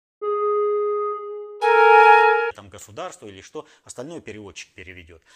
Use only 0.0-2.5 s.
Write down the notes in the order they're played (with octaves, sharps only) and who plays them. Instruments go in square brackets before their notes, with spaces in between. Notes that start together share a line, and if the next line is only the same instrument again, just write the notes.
[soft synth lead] G#4
[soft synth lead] A4 [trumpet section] A#4 [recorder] G#5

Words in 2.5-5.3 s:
там государство или что, остальное переводчик переведет.